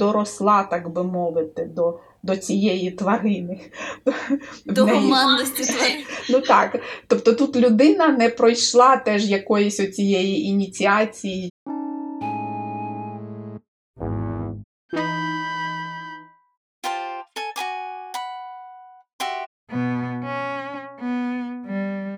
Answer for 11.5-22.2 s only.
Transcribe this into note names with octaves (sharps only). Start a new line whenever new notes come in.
C#4 D#4 A5
A2 G#3 G#5
G#1 E2
E3 D#4 B5 G6
F4 G4 C5 A5
A4 G#5
F#4 A#4 G#5 D6
F#5 B5
F#4 G4 E5 C6
B2 B3
C#4
B3
G3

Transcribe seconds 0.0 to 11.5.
доросла, так би мовити, до, до цієї тварини. До гуманності. Ну так, тобто тут людина не пройшла теж якоїсь оцієї ініціації